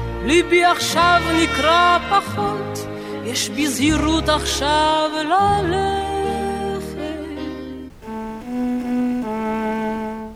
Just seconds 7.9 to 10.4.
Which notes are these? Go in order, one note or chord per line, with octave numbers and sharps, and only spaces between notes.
A3
B3
B3
A3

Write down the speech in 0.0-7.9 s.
ליבי עכשיו נקרע פחות, יש בי זהירות עכשיו ללכת.